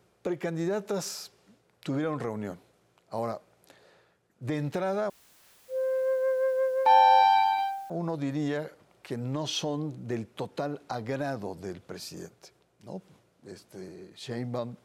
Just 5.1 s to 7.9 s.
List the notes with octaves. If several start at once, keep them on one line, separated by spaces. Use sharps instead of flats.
C5
G5 A5